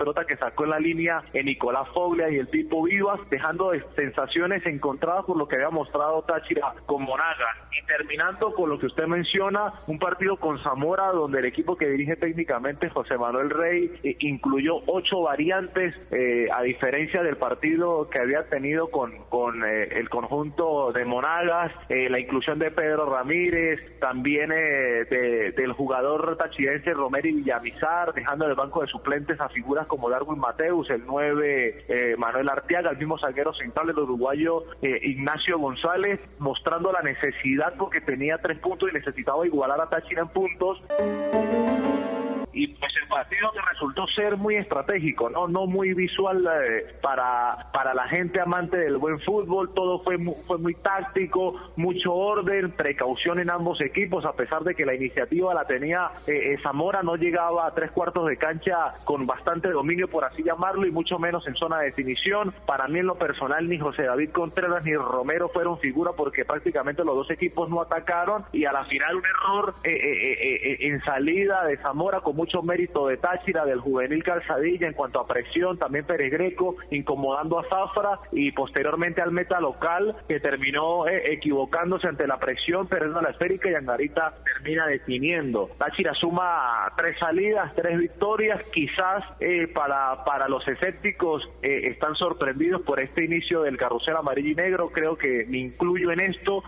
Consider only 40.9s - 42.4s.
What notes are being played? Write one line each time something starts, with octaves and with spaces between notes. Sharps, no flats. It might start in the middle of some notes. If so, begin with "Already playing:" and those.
Already playing: D4
G#3
A3
A#3
C4
C#4